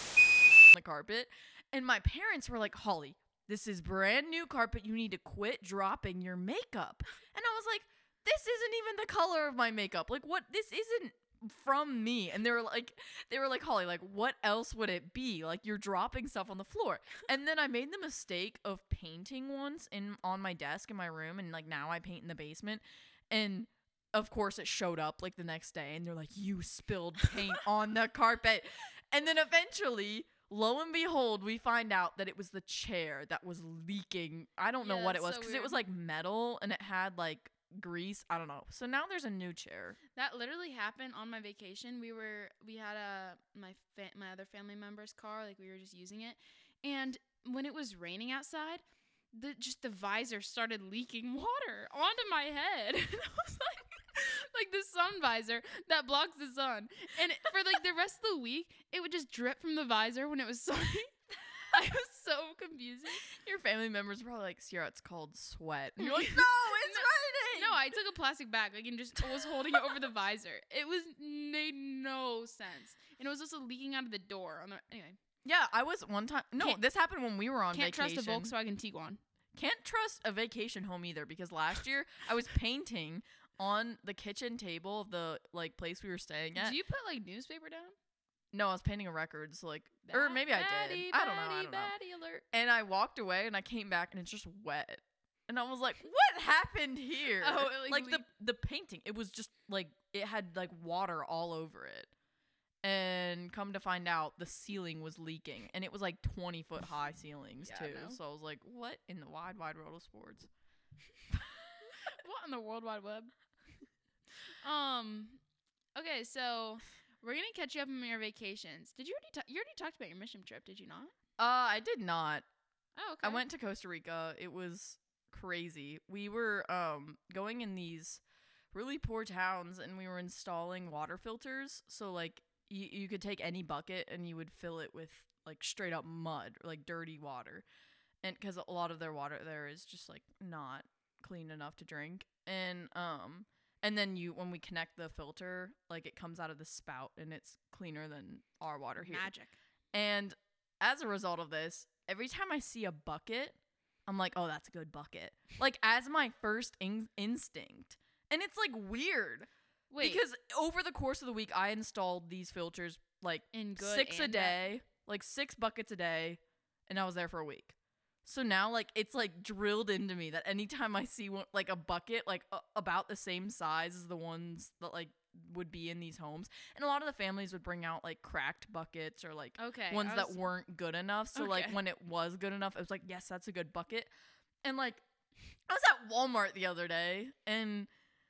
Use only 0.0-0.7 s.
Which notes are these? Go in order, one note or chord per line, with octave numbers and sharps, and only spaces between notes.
D#7
E7